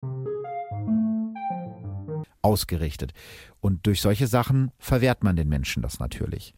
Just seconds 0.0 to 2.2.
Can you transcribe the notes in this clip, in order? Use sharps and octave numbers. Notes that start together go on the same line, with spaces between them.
C3
G#4
F5
G#2
A3
G5
F3
A2
G2
D#3